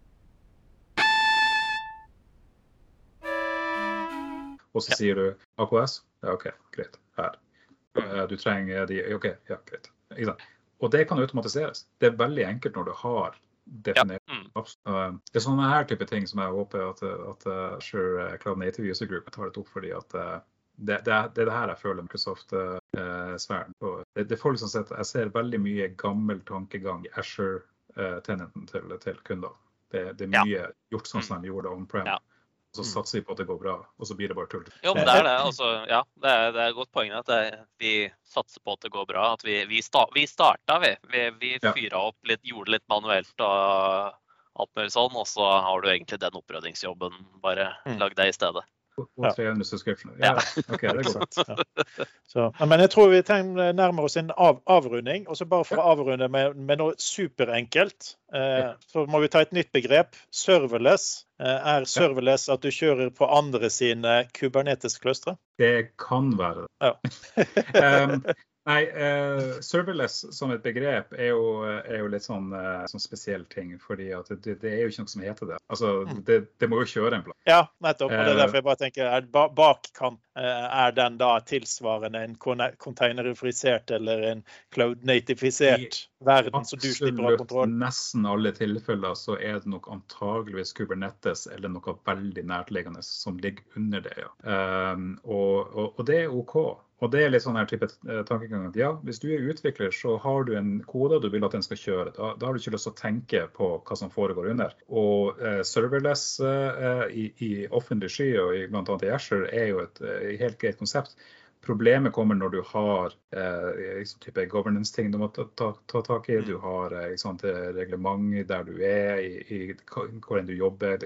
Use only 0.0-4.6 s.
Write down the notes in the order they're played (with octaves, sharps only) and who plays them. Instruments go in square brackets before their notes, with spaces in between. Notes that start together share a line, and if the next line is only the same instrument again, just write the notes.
[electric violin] A5
[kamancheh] E4 [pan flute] C#5 [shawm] D5
[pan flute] G#3
C#4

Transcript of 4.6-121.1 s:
og så ja. sier du AKS. Ja, OK, greit. Her. Eh, du trenger de OK, ja, greit. Ikke sant? Og det kan automatiseres. Det er veldig enkelt når du har definert ja. mm. Det er sånne her type ting som jeg håper at, at uh, sure, uh, Cloud Native User Group tar det opp. fordi at uh, det, det, det, er det her jeg føler Microsoft-sfæren. Uh, det, det får liksom sett, jeg ser veldig mye gammel tankegang i Asher-tenenten til, til, kunder. Det, er mye ja. gjort sånn som de gjorde on-prem. Ja så mm. satser vi på at det går bra, og så blir det bare tull. Jo, men det er det. Altså, ja, det er, det er et godt poeng at det, vi satser på at det går bra. At vi, vi, sta, vi starta, vi. Vi, vi fyra opp litt, gjorde litt manuelt og alt mulig sånn. Og så har du egentlig den oppryddingsjobben bare mm. lagd deg i stedet. Og 300 subscriptioner. Ja, ok, det er godt. ja. Så, men jeg tror vi nærmer oss en av, avrunding. Og så bare for å avrunde med, med noe superenkelt, eh, så må vi ta et nytt begrep. Serverless. Eh, er serverless at du kjører på andre sine kubernetiske clustre? Det kan være det. Ja. um, Nei, uh, serverless som et begrep er jo, er jo litt sånn, uh, sånn, spesiell ting. fordi det, det, er jo ikke noe som heter det. Altså, mm. det, det må jo kjøre en plass. Ja, nettopp. og det er eh, derfor jeg bare tenker, er Bakkant, er den da tilsvarende en containerifisert eller en cloud-natifisert verden som du slipper å ha kontroll? nesten alle tilfeller så er det nok antageligvis Kubernetes eller noe veldig nærtliggende som ligger under det. ja. Um, og, og, og det er OK. Og det er litt sånn her type eh, tankegang at ja, hvis du er utvikler, så har du en kode du vil at den skal kjøre. Da, da har du ikke lyst til å tenke på hva som foregår under. Og eh, serverless eh, i, i, offentlig sky og bl.a. i Asher er jo et et helt greit konsept. Problemet kommer når du har eh, liksom type governance-ting du må ta, ta, ta, tak i. Du mm. har eh, sant, reglement der du er, i, i hvor enn du jobber.